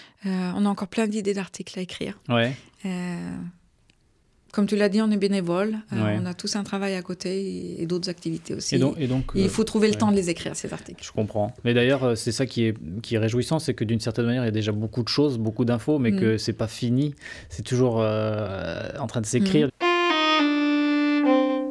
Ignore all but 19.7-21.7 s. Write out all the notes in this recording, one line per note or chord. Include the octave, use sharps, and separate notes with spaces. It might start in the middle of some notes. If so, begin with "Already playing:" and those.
F4
D#4
D4
C4